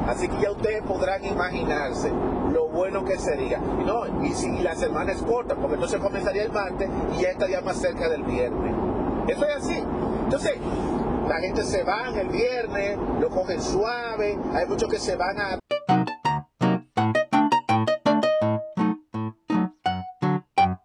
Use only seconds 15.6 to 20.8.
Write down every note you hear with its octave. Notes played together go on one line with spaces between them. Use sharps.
D5
C3 F#3 A#3 D#4 F#5
A5
D2 A#5
C3 F#3 A#3 D#4
A2 F#5
D#5
A3 D4 G5
A#5
A2 G5
D#5
A3 D4 D5
D#5
A2
F#3 A3 D#4
A2
F#3 A3 D#4
F#2 F#5
D3 F#3
F#2 G5